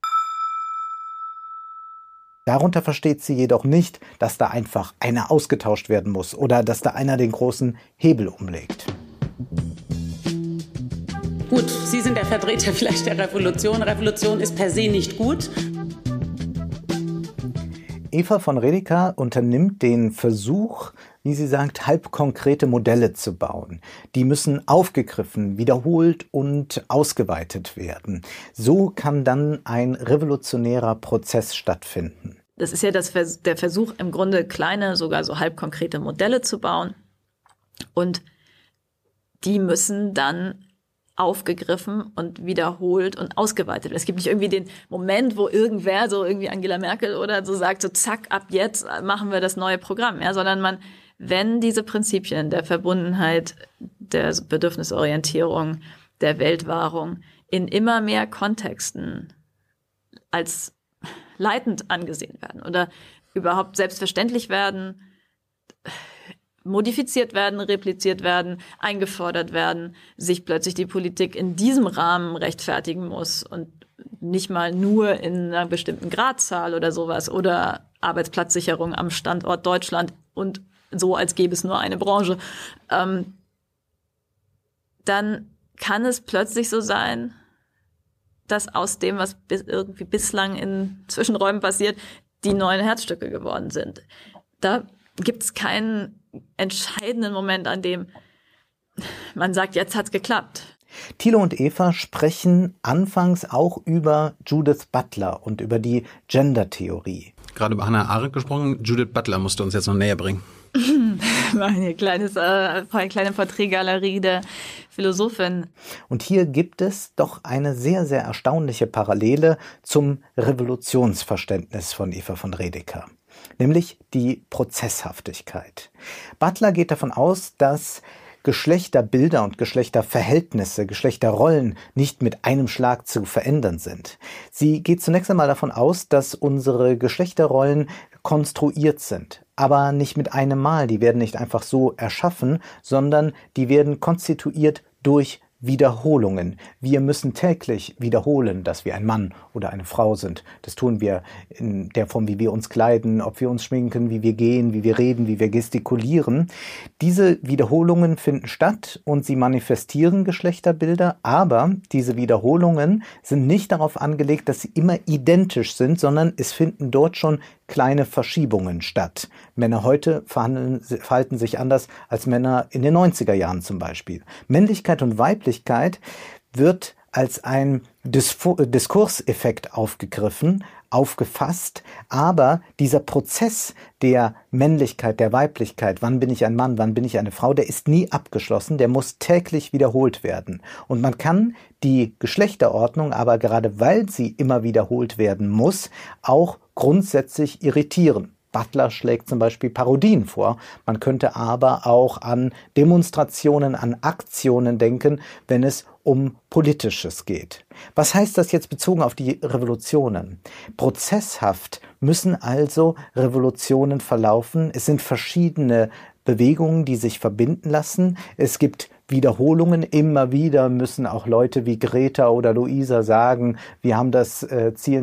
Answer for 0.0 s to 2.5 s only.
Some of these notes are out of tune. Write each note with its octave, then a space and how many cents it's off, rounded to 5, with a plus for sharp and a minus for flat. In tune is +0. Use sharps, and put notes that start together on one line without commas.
E6 -5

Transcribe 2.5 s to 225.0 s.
Darunter versteht sie jedoch nicht, dass da einfach einer ausgetauscht werden muss oder dass da einer den großen Hebel umlegt. Gut, Sie sind der Vertreter vielleicht der Revolution. Revolution ist per se nicht gut. Eva von Redeker unternimmt den Versuch, wie sie sagt, halbkonkrete Modelle zu bauen. Die müssen aufgegriffen, wiederholt und ausgeweitet werden. So kann dann ein revolutionärer Prozess stattfinden. Das ist ja das, der Versuch, im Grunde kleine, sogar so halbkonkrete Modelle zu bauen. Und die müssen dann aufgegriffen und wiederholt und ausgeweitet. Es gibt nicht irgendwie den Moment, wo irgendwer, so irgendwie Angela Merkel oder so sagt, so zack, ab jetzt machen wir das neue Programm, ja, sondern man wenn diese Prinzipien der Verbundenheit, der Bedürfnisorientierung, der Weltwahrung in immer mehr Kontexten als leitend angesehen werden oder überhaupt selbstverständlich werden, modifiziert werden, repliziert werden, eingefordert werden, sich plötzlich die Politik in diesem Rahmen rechtfertigen muss und nicht mal nur in einer bestimmten Gradzahl oder sowas oder Arbeitsplatzsicherung am Standort Deutschland und so, als gäbe es nur eine Branche, ähm, dann kann es plötzlich so sein, dass aus dem, was bis irgendwie bislang in Zwischenräumen passiert, die neuen Herzstücke geworden sind. Da gibt es keinen entscheidenden Moment, an dem man sagt, jetzt hat's geklappt. Thilo und Eva sprechen anfangs auch über Judith Butler und über die Gender-Theorie. Gerade über Hannah Arendt gesprochen. Judith Butler musst du uns jetzt noch näher bringen. Eine kleines, äh, kleine Porträtgalerie der Philosophin. Und hier gibt es doch eine sehr, sehr erstaunliche Parallele zum Revolutionsverständnis von Eva von Redeker, nämlich die Prozesshaftigkeit. Butler geht davon aus, dass Geschlechterbilder und Geschlechterverhältnisse, Geschlechterrollen nicht mit einem Schlag zu verändern sind. Sie geht zunächst einmal davon aus, dass unsere Geschlechterrollen konstruiert sind, aber nicht mit einem Mal. Die werden nicht einfach so erschaffen, sondern die werden konstituiert durch Wiederholungen. Wir müssen täglich wiederholen, dass wir ein Mann oder eine Frau sind. Das tun wir in der Form, wie wir uns kleiden, ob wir uns schminken, wie wir gehen, wie wir reden, wie wir gestikulieren. Diese Wiederholungen finden statt und sie manifestieren Geschlechterbilder, aber diese Wiederholungen sind nicht darauf angelegt, dass sie immer identisch sind, sondern es finden dort schon kleine Verschiebungen statt. Männer heute verhalten sich anders als Männer in den 90er Jahren zum Beispiel. Männlichkeit und Weiblichkeit wird als ein Diskurseffekt aufgegriffen, aufgefasst, aber dieser Prozess der Männlichkeit, der Weiblichkeit, wann bin ich ein Mann, wann bin ich eine Frau, der ist nie abgeschlossen, der muss täglich wiederholt werden. Und man kann die Geschlechterordnung aber gerade weil sie immer wiederholt werden muss, auch grundsätzlich irritieren. Butler schlägt zum Beispiel Parodien vor. Man könnte aber auch an Demonstrationen, an Aktionen denken, wenn es um Politisches geht. Was heißt das jetzt bezogen auf die Revolutionen? Prozesshaft müssen also Revolutionen verlaufen. Es sind verschiedene Bewegungen, die sich verbinden lassen. Es gibt Wiederholungen. Immer wieder müssen auch Leute wie Greta oder Luisa sagen, wir haben das äh, Ziel